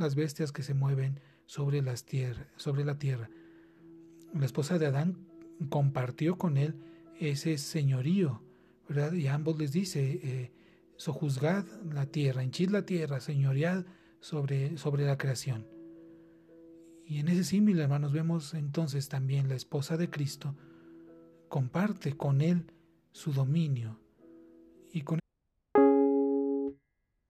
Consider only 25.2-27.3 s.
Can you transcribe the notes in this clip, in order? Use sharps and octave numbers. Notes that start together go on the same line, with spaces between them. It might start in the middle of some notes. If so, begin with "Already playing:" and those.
C#4 G#4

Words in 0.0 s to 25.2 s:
las bestias que se mueven sobre, sobre la tierra. La esposa de Adán compartió con él ese señorío, Y ambos les dice, eh, sojuzgad la tierra, henchid la tierra, señoread sobre, sobre la creación. Y en ese símil, hermanos, vemos entonces también la esposa de Cristo comparte con él su dominio. Y con